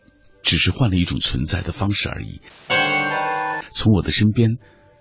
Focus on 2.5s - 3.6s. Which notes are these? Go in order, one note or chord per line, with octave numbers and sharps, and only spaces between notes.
D3 D#3 G3 C5 C#5 F#5
D#3 B4 A5